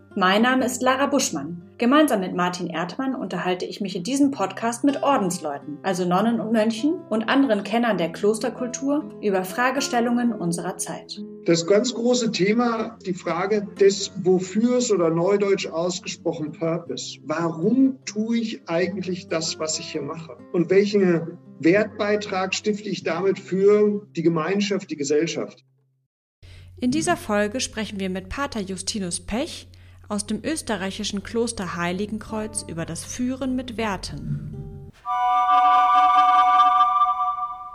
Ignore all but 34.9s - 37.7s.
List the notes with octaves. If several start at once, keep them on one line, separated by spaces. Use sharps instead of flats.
F#5 B5 D6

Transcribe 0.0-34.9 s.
Mein Name ist Lara Buschmann. Gemeinsam mit Martin Erdmann unterhalte ich mich in diesem Podcast mit Ordensleuten, also Nonnen und Mönchen und anderen Kennern der Klosterkultur über Fragestellungen unserer Zeit. Das ganz große Thema, die Frage des Wofürs oder neudeutsch ausgesprochen Purpose. Warum tue ich eigentlich das, was ich hier mache? Und welchen Wertbeitrag stifte ich damit für die Gemeinschaft, die Gesellschaft? In dieser Folge sprechen wir mit Pater Justinus Pech aus dem österreichischen Kloster Heiligenkreuz über das Führen mit Werten.